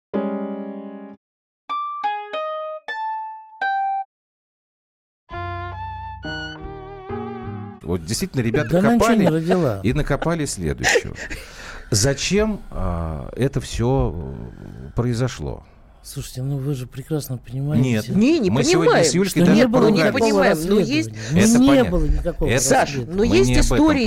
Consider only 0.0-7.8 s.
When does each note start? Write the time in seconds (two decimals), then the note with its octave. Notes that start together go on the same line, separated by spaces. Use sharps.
0.14 G3 G#3 C#4
1.70 D6
2.04 G#4
2.33 D#5
2.88 A5
3.61 G5
5.31 C2 F#2 F4
5.75 A5
6.24 D#3 F#6
6.60 D#1 F4 G4
7.09 F#2 A#2 G#4
7.43 G#2 G3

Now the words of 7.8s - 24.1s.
Вот действительно, ребята Да копали и накопали следующую. Зачем а, это все произошло? Слушайте, ну вы же прекрасно понимаете. Нет. Не, не Мы понимаем, сегодня с Юлькой Что даже не было ну, не поругались. никакого понимаем, но есть-. Это не понятно. было никакого Это- Саш, расследования. но Мы есть истории